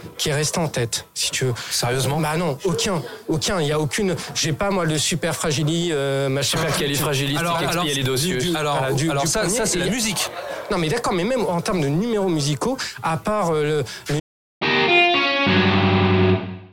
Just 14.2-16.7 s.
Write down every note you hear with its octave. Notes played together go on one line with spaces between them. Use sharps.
G4 A#4
F4
C#4
G2 F#3